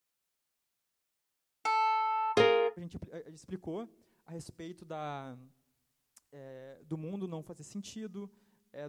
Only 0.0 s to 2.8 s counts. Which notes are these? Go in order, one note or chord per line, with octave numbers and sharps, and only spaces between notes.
A4
F4 G#4 A#4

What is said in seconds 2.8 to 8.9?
a gente explicou a respeito da, é, do mundo não fazer sentido, é,